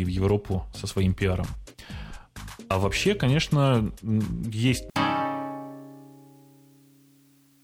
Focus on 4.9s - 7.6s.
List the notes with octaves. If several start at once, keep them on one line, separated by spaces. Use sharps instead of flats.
C#3 C#4 D#4 G4 A4 D5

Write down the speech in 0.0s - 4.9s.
в Европу со своим пиаром. А вообще, конечно, есть